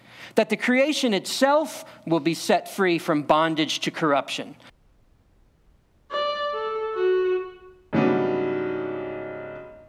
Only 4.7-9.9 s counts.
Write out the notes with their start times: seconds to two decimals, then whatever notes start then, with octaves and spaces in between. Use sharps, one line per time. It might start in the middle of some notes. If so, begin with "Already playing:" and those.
6.12 D5
6.54 A4
6.95 F#4
7.93 G#2 C#3 F#3 G3 B3 D4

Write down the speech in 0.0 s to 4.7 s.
That the creation itself will be set free from bondage to corruption.